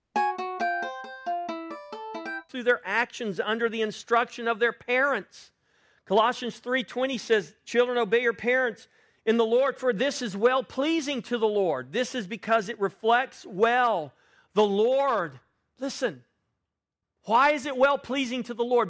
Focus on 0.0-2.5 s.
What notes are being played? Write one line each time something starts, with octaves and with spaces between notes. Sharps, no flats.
F#4 G#5
F#4
F4 G5
C5
C5
F4
E4
D5
A4
E4
G5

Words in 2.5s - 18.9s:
through their actions under the instruction of their parents. Colossians 3:20 says, "Children obey your parents in the Lord, for this is well pleasing to the Lord." This is because it reflects well the Lord. Listen. Why is it well pleasing to the Lord?